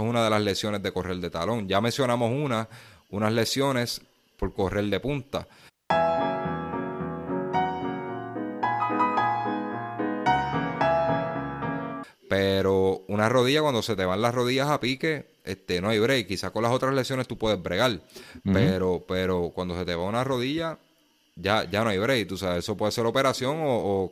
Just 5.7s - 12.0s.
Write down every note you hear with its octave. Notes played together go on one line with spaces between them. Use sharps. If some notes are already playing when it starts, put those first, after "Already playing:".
E2 E5 G#5
C#3 F#3 A#3
E2
C#3 F#3 A#3
E2
C#3 F#3 A#3
E2 F#5 A#5
C#3 F#3 A#3
A#2
G#3 B3 D#4
A#2 G#5 B5
B5 D#6
G#3 B3 D#4
B5 D#6
A#2 G#5 B5
G#3 B3 D#4
A#2
G#3 B3 D#4
C#2 F#5 A#5
C#3 E3 A#3
C#2 E5 G#5
C#3 E3 A#3
C#2
C#3 E3 A#3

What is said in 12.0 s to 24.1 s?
Pero una rodilla, cuando se te van las rodillas a pique, este, no hay break. Quizás con las otras lesiones tú puedes bregar. Pero, pero cuando se te va una rodilla, ya, ya no hay break, tú sabes, eso puede ser operación o, o